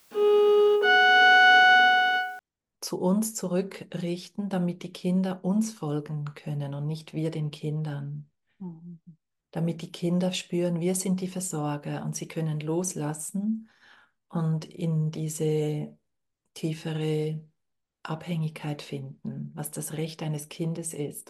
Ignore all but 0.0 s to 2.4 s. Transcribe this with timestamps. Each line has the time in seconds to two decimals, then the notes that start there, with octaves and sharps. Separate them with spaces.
0.14 G#4
0.85 F#5